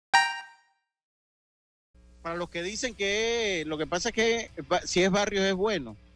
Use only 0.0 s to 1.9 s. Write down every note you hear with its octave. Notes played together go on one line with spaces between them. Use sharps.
G5 A#5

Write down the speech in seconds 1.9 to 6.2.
para los que dicen que lo que pasa es que si es Barrios es bueno.